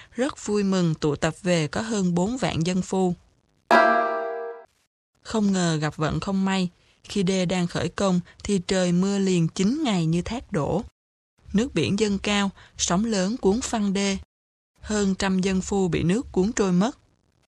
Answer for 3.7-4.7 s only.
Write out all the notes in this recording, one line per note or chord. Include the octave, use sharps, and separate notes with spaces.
A#3 E4 G4 F5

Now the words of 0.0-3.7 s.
rất vui mừng tụ tập về có hơn 4 vạn dân phu.